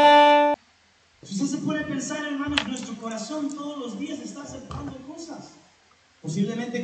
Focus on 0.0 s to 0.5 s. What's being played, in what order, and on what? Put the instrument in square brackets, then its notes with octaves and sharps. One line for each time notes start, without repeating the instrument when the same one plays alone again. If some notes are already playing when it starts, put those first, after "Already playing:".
Already playing: [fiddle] D4